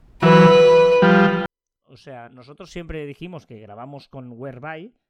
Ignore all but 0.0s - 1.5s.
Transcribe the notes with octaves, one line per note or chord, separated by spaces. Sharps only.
E3 F#3 B4
F3 G3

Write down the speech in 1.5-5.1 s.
O sea, nosotros siempre dijimos que grabamos con Whereby